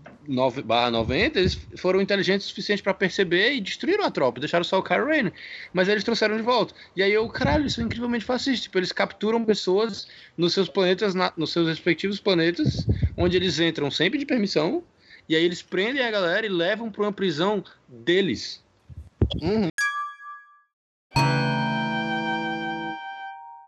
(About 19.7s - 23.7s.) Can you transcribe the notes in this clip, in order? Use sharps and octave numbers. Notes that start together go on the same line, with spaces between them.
D6 G#6
D2 C#3 E3 G5 A#5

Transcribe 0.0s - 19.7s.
9, barra 90, eles foram inteligentes o suficiente pra perceber e destruíram a tropa, deixaram só o Kylo Ren. Mas eles trouxeram de volta. E aí eu, caralho, eles são incrivelmente fascistas. Tipo, eles capturam pessoas nos seus planetas, na- nos seus respectivos planetas, onde eles entram sempre de permissão. E aí eles prendem a galera e levam pra uma prisão deles. Uhum.